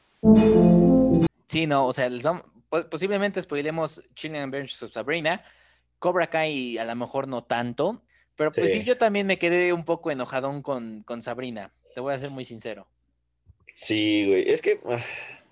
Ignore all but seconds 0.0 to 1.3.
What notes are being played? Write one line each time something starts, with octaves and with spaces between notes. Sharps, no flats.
A1 A2 G#3 A3
F3
C4
C3 E3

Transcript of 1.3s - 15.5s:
Sí, no, o sea, les posiblemente spoilemos Chilling Adventures of Sabrina, Cobra Kai a lo mejor no tanto, pero pues sí, Sí. yo también me quedé un poco enojadón con, con Sabrina, te voy a ser muy sincero. Sí, güey. Es que, ah,